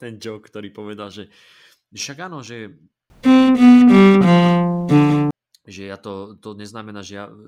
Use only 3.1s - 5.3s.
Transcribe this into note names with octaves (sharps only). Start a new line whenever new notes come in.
C4
B3
G3
F3
D3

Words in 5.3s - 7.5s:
že ja to, to neznamená, že, ja,